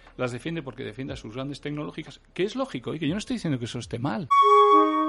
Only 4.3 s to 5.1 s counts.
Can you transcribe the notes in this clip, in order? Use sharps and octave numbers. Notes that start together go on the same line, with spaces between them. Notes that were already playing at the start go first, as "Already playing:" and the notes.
Already playing: C#6
G#4
D#4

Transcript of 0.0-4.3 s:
las defiende porque defiende a sus grandes tecnológicas, que es lógico, y que yo no estoy diciendo que eso esté mal.